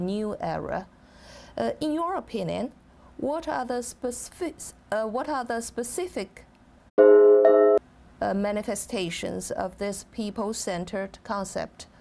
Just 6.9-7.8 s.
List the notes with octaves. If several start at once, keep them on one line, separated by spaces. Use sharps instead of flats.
D#4 G#4 C5 E5
D#4 G#4 C5 E5